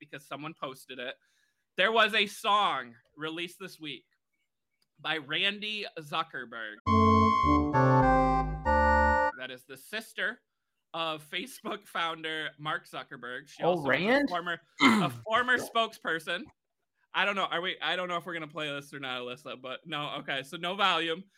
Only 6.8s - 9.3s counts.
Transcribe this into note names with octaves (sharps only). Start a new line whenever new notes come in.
F#2 A3 C6 C#6
D#2 D3
C3 C4 D4 A4 C#5
G#1 G4 C5
D2 D4 C5 A#5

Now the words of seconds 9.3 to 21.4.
That is the sister of facebook founder mark zuckerberg. She Oh, was a Rand? former a former spokesperson. I don't know. Are we? I don't know if we're gonna play this or not, Alyssa. But no. Okay. So no volume.